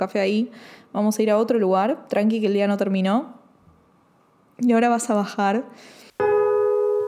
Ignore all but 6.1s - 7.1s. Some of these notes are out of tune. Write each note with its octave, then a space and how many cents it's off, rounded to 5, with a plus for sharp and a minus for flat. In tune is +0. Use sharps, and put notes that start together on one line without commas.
G#4 +0 B4 +0 G#5 +35